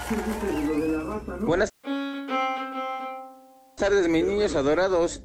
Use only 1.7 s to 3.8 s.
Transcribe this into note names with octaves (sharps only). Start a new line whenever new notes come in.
C#4
C4
C4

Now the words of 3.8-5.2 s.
tardes, mis niños adorados,